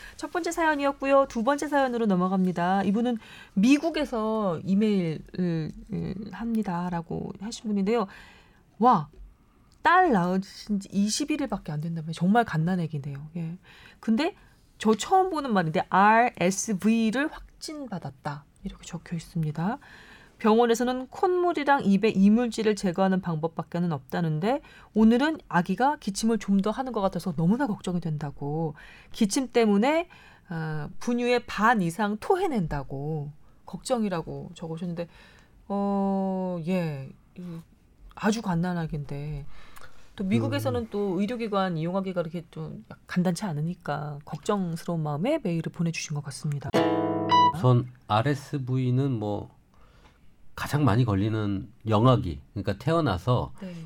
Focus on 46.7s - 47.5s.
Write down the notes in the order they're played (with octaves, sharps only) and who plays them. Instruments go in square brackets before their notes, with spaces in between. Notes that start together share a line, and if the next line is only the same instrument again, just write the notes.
[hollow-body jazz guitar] G#2 E3 A3
[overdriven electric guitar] B5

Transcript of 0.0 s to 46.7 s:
첫 번째 사연이었고요. 두 번째 사연으로 넘어갑니다. 이분은 미국에서 이메일을 음, 합니다라고 하신 분인데요. 와. 딸 낳으신 지 21일밖에 안 된다면 정말 갓난애기네요. 예. 근데 저 처음 보는 말인데 RSV를 확진받았다. 이렇게 적혀 있습니다. 병원에서는 콧물이랑 입에 이물질을 제거하는 방법밖에는 없다는데 오늘은 아기가 기침을 좀 더 하는 것 같아서 너무나 걱정이 된다고 기침 때문에 어, 분유의 반 이상 토해낸다고 걱정이라고 적으셨는데 어 예 아주 갓난아기인데 또 미국에서는 또 의료기관 이용하기가 그렇게 좀 간단치 않으니까 걱정스러운 마음에 메일을 보내주신 것 같습니다.